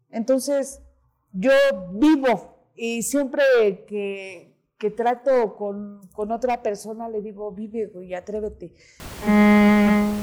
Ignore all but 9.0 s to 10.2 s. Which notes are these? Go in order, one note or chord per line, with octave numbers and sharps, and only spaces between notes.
G#3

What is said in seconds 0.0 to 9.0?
Entonces, yo vivo y siempre que, que trato con, con otra persona le digo, vive, güey, atrévete.